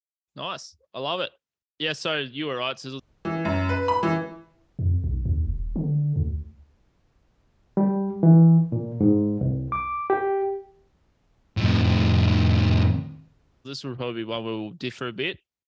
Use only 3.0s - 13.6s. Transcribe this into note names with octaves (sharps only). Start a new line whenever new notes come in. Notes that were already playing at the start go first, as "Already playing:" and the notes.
E3
F#2
B4
B5
E3
F2
B1
D#2
D#1
D3
D2
G3
E3
A#2
G#2
C2
D6
G4
F2 A2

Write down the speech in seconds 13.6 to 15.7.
This will probably be one where we'll differ a bit.